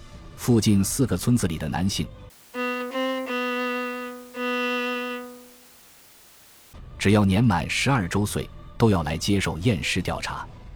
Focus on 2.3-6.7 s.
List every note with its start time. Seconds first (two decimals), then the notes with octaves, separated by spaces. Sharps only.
2.55 B3
2.92 C4
3.28 B3
4.36 B3